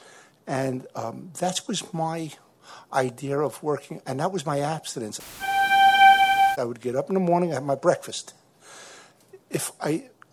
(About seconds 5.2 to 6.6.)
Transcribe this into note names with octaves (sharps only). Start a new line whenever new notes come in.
G5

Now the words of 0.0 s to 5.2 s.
And um, that was my idea of working, and that was my abstinence.